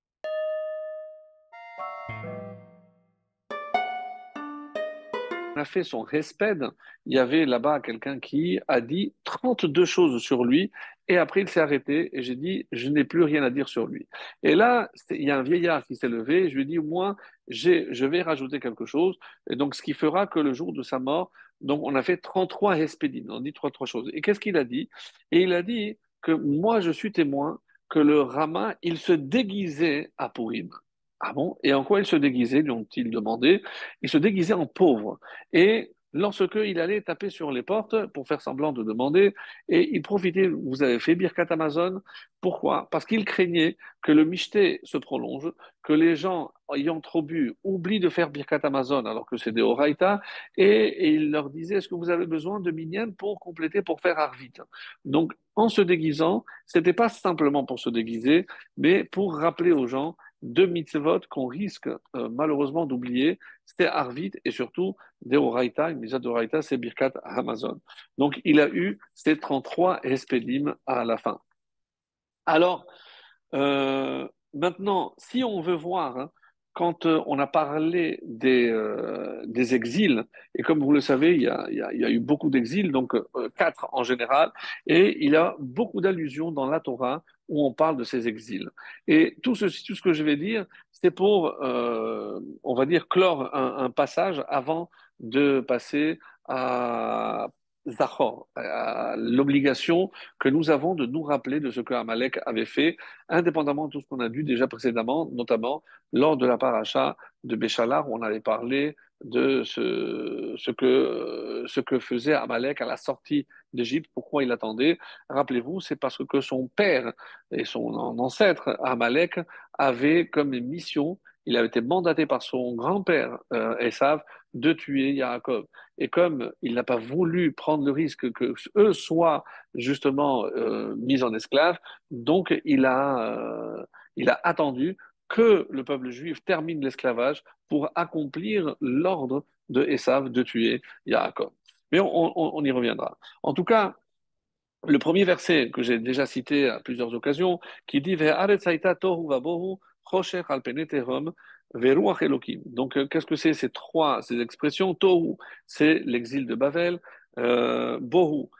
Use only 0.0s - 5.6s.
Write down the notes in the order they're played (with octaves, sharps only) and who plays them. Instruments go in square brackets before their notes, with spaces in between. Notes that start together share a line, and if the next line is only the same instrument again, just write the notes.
[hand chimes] D#5
[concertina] F5 A#5
[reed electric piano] D5 E5 [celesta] F#5 C#6 E6
[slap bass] A2 [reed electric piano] C#6 [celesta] C7
[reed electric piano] F3 G3 [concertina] G4 [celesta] B4 D#5
[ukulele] D5
F#5
D4
D#5
B4
F4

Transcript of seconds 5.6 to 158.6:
a fait son respect, il y avait là-bas quelqu'un qui a dit 32 choses sur lui. Et après, il s'est arrêté et j'ai dit, je n'ai plus rien à dire sur lui. Et là, il y a un vieillard qui s'est levé. Et je lui ai dit, moi, je vais rajouter quelque chose. Et donc, ce qui fera que le jour de sa mort, donc on a fait 33 respédim. On dit 33 choses. Et qu'est-ce qu'il a dit? Et il a dit que moi, je suis témoin que le Rama, il se déguisait à Purim. Ah bon? Et en quoi il se déguisait, lui ont-ils demandé? Il se déguisait en pauvre. Et lorsque il allait taper sur les portes pour faire semblant de demander, et il profitait, vous avez fait Birkat Amazon, pourquoi? Parce qu'il craignait que le michté se prolonge, que les gens ayant trop bu oublient de faire Birkat Amazon alors que c'est des Horaïta, et, il leur disait, est-ce que vous avez besoin de minyan pour compléter, pour faire Arvit? Donc, en se déguisant, c'était pas simplement pour se déguiser, mais pour rappeler aux gens deux mitzvot qu'on risque euh, malheureusement d'oublier, c'était Arvit et surtout Deoraita, une de Deoraita, c'est Birkat Amazon. Donc il a eu ces 33 espédim à la fin. Alors, euh, maintenant, si on veut voir hein, quand euh, on a parlé des, euh, des, exils, et comme vous le savez, il y a, il y a, eu beaucoup d'exils, donc euh, quatre en général, et il y a beaucoup d'allusions dans la Torah où on parle de ces exils. Et tout, ceci, tout ce que je vais dire, c'est pour, on va dire, clore un passage avant de passer à Zachor, l'obligation que nous avons de nous rappeler de ce que Amalek avait fait, indépendamment de tout ce qu'on a vu déjà précédemment, notamment lors de la paracha de Béchalar, où on avait parlé de ce, que, ce que faisait Amalek à la sortie d'Égypte, pourquoi il attendait. Rappelez-vous, c'est parce que son père et son ancêtre, Amalek, avaient comme mission il avait été mandaté par son grand-père euh, Esav de tuer Yaakov. Et comme il n'a pas voulu prendre le risque que eux soient justement euh, mis en esclave, donc il a, euh, il a attendu que le peuple juif termine l'esclavage pour accomplir l'ordre de Esav de tuer Yaakov. Mais on, y reviendra. En tout cas, le premier verset que j'ai déjà cité à plusieurs occasions, qui dit donc, euh, qu'est-ce que c'est ces trois ces expressions? Tohu, c'est l'exil de Babel. Euh, Bohu,